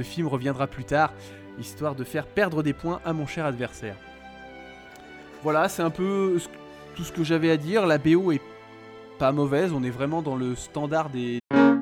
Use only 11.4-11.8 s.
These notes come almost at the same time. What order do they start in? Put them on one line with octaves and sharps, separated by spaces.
C#3 C#4 A#3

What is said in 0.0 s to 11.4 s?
film reviendra plus tard, histoire de faire perdre des points à mon cher adversaire. Voilà, c'est un peu tout ce que j'avais à dire. La BO est pas mauvaise, on est vraiment dans le standard des,